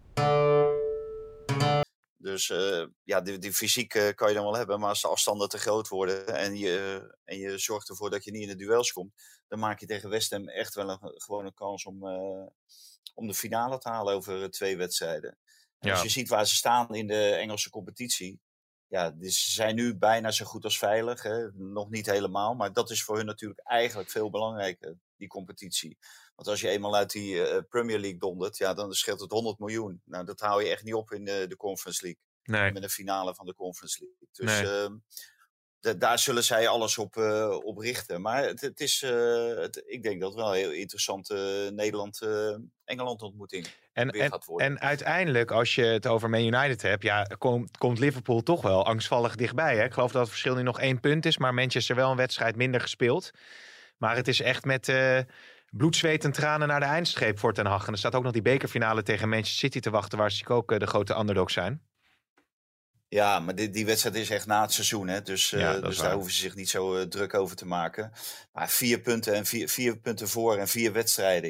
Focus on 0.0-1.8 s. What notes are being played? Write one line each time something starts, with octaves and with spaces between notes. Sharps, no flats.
D3
C#3
D3